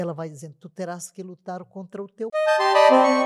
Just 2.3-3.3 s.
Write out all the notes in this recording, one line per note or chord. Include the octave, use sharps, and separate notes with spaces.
D#5
D#5 A5 G6
G4 A5 C6
D5 D#5 A5 B5
C4
C#6